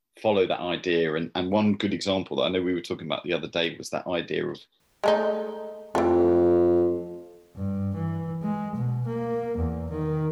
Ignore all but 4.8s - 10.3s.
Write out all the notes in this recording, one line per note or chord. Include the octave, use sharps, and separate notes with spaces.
G#3 A3 D#4
F2 E3 G3 A3
G2
E3
G#3
B2
A#3
E2
D#3